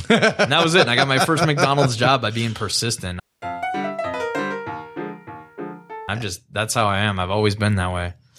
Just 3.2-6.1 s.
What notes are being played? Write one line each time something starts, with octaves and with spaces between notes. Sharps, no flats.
F2 F5
F#5
D3 G3
E5
E5
F2 D#5
B4
A#4
D3 G3 C5
A#4
D#2
D3 F3 G#3
D#2
D3 F3 G#3
A4